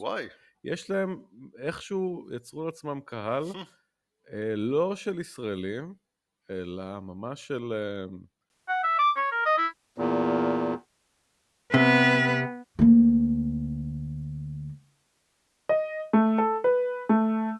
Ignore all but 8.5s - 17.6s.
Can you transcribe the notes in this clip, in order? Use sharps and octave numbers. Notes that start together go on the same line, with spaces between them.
F#5
E5
D6
C#5
A#4
D#5
E4
E2 A#2
C3 B3 B4
D2 A#3
D#5
A3
A4
B4
A3